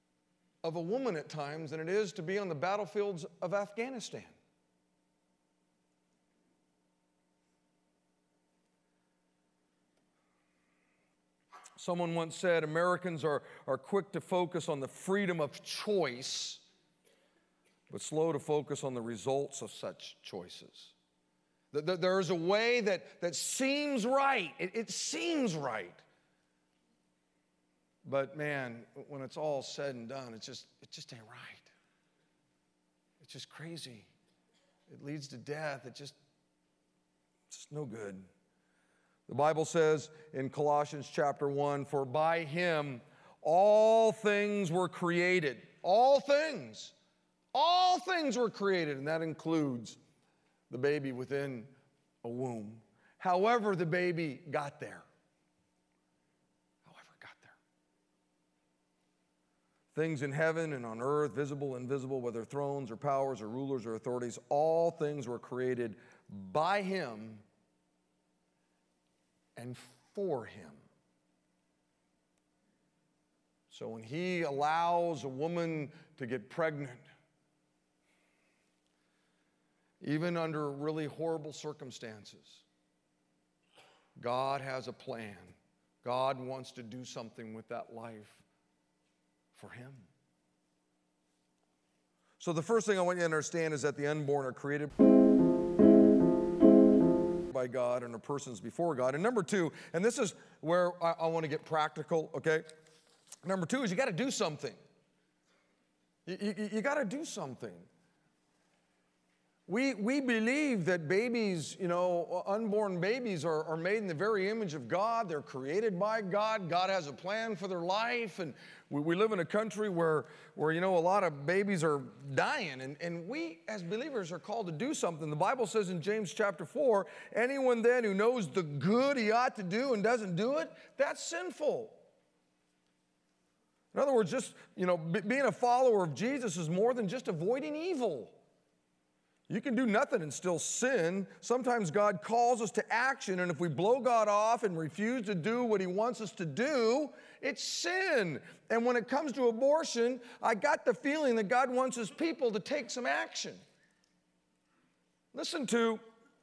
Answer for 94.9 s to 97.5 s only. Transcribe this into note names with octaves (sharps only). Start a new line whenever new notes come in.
G#3 C4 E4
F3
G#3 C4 E4
F3
G#3 C4 E4
F3